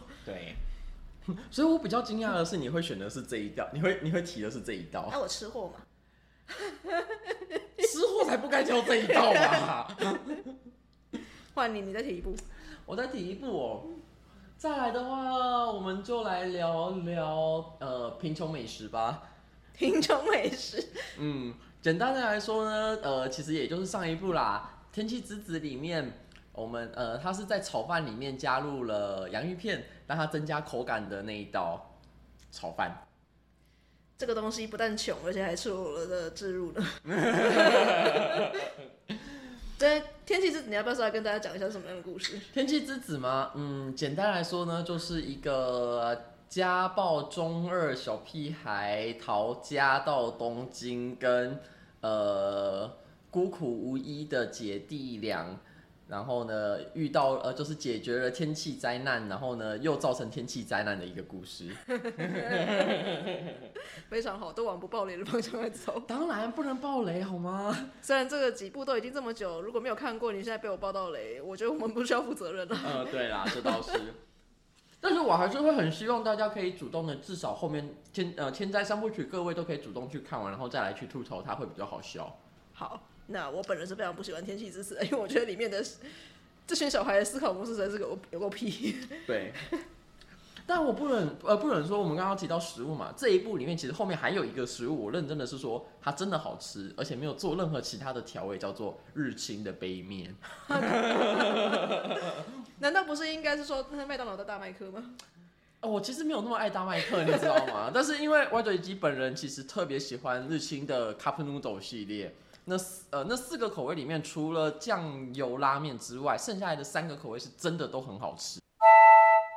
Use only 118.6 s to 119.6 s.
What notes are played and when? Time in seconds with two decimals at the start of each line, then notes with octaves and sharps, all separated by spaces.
118.81 E5 A5 E6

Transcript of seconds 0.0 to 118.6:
对，所以我比较惊讶的是，你会选的是这一道，你会你会提的是这一道。那、啊、我吃货嘛，吃货才不该叫这一道嘛。换你，你再提一部。我再提一部哦。再来的话，我们就来聊聊呃贫穷美食吧。贫穷美食。嗯，简单的来说呢，呃，其实也就是上一部啦，《天气之子》里面，我们呃，它是在炒饭里面加入了洋芋片，让它增加口感的那一道炒饭。这个东西不但穷，而且还出了的置入呢。对，天气之子，你要不要上来跟大家讲一下什么样的故事？天气之子吗？嗯，简单来说呢，就是一个家暴中二小屁孩逃家到东京，跟呃孤苦无依的姐弟俩。然后呢，遇到呃，就是解决了天气灾难，然后呢，又造成天气灾难的一个故事。非常好，都往不爆雷的方向来走。当然不能爆雷，好吗？虽然这个几部都已经这么久，如果没有看过，你现在被我爆到雷，我觉得我们不需要负责任了。呃，对啦，这倒是。但是我还是会很希望大家可以主动的，至少后面天呃天灾三部曲，各位都可以主动去看完，然后再来去吐槽，它会比较好笑。好。那我本人是非常不喜欢《天气之子》， 因为我觉得里面的这群小孩的思考模式实在是个有够屁。对。但我不能呃不能说我们刚刚提到食物嘛，这一部里面其实后面还有一个食物，我认真的是说它真的好吃，而且没有做任何其他的调味，叫做日清的杯面。难道不是应该是说那麦当劳的大麦克吗？哦，我其实没有那么爱大麦克，你知道吗？但是因为歪嘴鸡本人其实特别喜欢日清的 Cup Noodle 系列。那四呃那四个口味里面，除了酱油拉面之外，剩下来的三个口味是真的都很好吃。